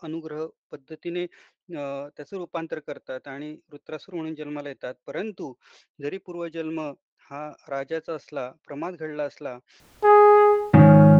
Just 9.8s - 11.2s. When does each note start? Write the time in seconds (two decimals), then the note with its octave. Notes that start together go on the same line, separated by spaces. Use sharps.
10.04 G#4
10.74 G#2 D#3 F3 C#4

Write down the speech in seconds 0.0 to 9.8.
अनुग्रह पद्धतीने त्याचं रूपांतर करतात आणि वृत्रासूर म्हणून जन्माला येतात. परंतु जरी पूर्वजन्म हा राजाचा असला प्रमाद घडला असला